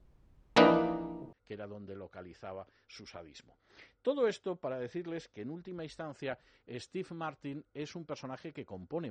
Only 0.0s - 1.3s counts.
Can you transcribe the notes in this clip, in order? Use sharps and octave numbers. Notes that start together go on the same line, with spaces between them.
A#1 E3 A#3 D4 D#4 B4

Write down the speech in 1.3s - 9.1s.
que era donde localizaba su sadismo. Todo esto para decirles que en última instancia Steve Martin es un personaje que compone